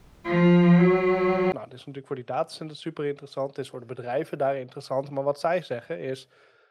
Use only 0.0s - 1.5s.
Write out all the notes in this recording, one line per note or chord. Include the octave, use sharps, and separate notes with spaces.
F3
F#3